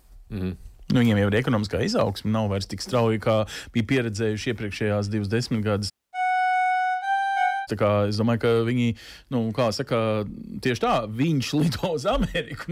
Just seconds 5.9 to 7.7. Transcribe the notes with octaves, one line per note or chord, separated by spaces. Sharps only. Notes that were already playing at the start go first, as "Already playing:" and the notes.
F#5
G5
F#5
G5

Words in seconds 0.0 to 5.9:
Mm. Nu, viņiem jau ir ekonomiskā izaugsme, nav vairs tik strauja, kā bija pieredzējuši iepriekšējās divas desmitgades.